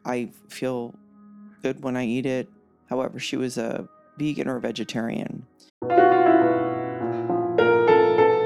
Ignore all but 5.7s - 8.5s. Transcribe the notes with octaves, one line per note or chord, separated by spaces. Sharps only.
B2
F4
F#4
F4
E4
B2
A#2
F3
A#2 A#4
F3 A4
B2 A4